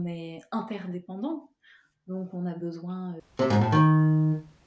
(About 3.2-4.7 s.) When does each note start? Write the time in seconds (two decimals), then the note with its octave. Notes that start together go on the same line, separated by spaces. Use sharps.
3.39 C3
3.50 G#2
3.61 A2
3.72 D#3